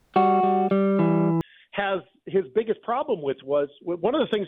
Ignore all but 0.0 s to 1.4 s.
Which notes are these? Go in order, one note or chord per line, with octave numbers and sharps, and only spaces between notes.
G3 F#4
G3
G3
E3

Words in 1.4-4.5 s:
has his biggest problem with was one of the things